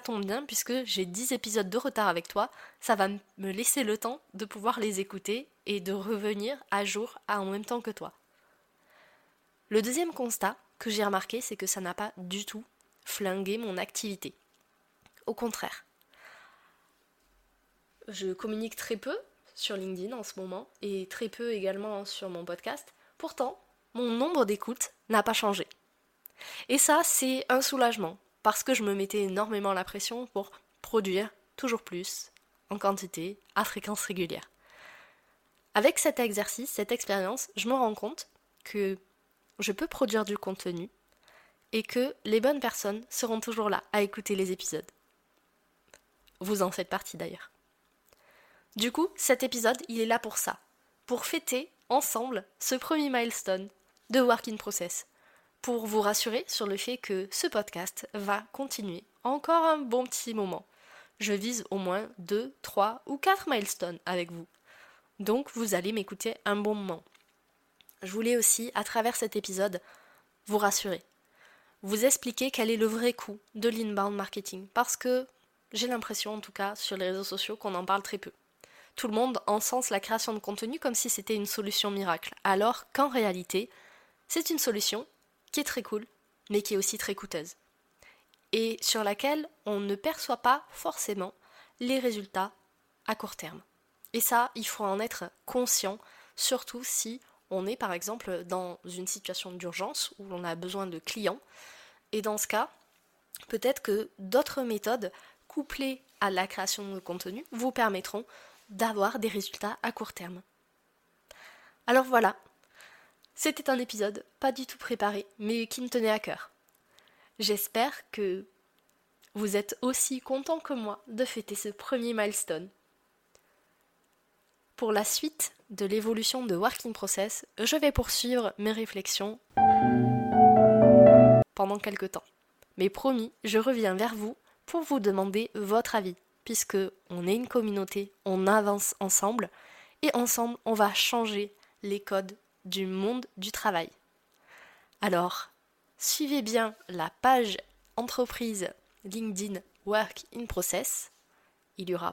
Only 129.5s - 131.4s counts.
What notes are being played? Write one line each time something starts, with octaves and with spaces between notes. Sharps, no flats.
A3 G5
B2
B2
A3 F#5
A3 E5
B2 D5
B2 E5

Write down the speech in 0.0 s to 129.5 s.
tombe bien puisque j'ai 10 épisodes de retard avec toi, ça va me laisser le temps de pouvoir les écouter et de revenir à jour en même temps que toi. Le deuxième constat que j'ai remarqué, c'est que ça n'a pas du tout flingué mon activité. Au contraire. Je communique très peu sur LinkedIn en ce moment et très peu également sur mon podcast. Pourtant, mon nombre d'écoutes n'a pas changé. Et ça, c'est un soulagement parce que je me mettais énormément la pression pour produire toujours plus, en quantité, à fréquence régulière. Avec cet exercice, cette expérience, je me rends compte que je peux produire du contenu et que les bonnes personnes seront toujours là à écouter les épisodes. Vous en faites partie d'ailleurs. Du coup, cet épisode, il est là pour ça, pour fêter ensemble ce premier milestone de Work in Process, pour vous rassurer sur le fait que ce podcast va continuer encore un bon petit moment. Je vise au moins 2, 3 ou 4 milestones avec vous. Donc vous allez m'écouter un bon moment. Je voulais aussi, à travers cet épisode, vous rassurer. Vous expliquer quel est le vrai coût de l'inbound marketing. Parce que j'ai l'impression, en tout cas, sur les réseaux sociaux, qu'on en parle très peu. Tout le monde encense la création de contenu comme si c'était une solution miracle. Alors qu'en réalité, c'est une solution qui est très cool, mais qui est aussi très coûteuse. Et sur laquelle on ne perçoit pas forcément les résultats à court terme. Et ça, il faut en être conscient, surtout si on est par exemple dans une situation d'urgence où l'on a besoin de clients. Et dans ce cas, peut-être que d'autres méthodes couplées à la création de contenu vous permettront d'avoir des résultats à court terme. Alors voilà, c'était un épisode pas du tout préparé, mais qui me tenait à cœur. J'espère que vous êtes aussi content que moi de fêter ce premier milestone. Pour la suite de l'évolution de Working Process, je vais poursuivre mes réflexions